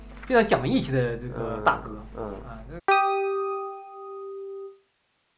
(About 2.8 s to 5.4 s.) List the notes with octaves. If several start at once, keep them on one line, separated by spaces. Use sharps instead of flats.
G4 D#6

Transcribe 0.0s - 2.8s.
非常讲义气的这个大哥，嗯啊，